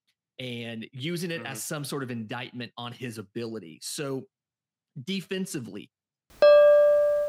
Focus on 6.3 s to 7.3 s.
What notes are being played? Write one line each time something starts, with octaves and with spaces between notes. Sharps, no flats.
D5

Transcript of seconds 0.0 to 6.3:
and using it mm-hmm. as some sort of indictment on his ability. So defensively,